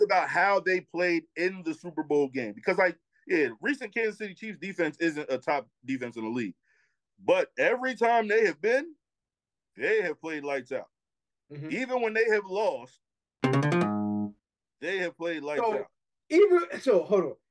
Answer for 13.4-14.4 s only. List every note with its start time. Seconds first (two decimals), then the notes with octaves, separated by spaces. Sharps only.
13.44 C3
13.53 C#3
13.63 D3
13.72 F3
13.81 G#2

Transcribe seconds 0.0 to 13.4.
about how they played in the Super Bowl game. Because like, yeah, recent Kansas City Chiefs defense isn't a top defense in the league. But every time they have been, they have played lights out. Mm-hmm. Even when they have lost,